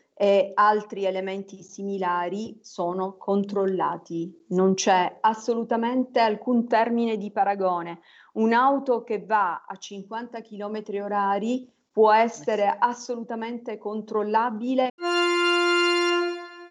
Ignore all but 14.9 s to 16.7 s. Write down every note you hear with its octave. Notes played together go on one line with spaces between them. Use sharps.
F4 F5 F6